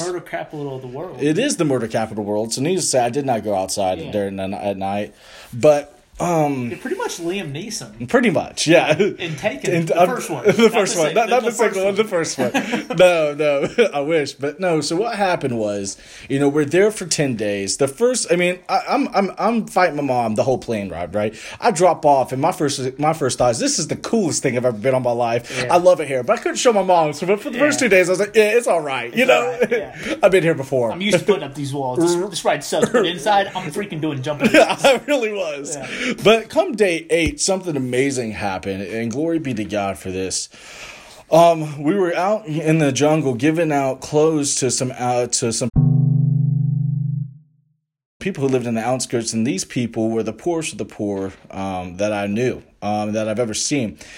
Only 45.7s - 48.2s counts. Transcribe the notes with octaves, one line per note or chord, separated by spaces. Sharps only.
C3 D#3 B3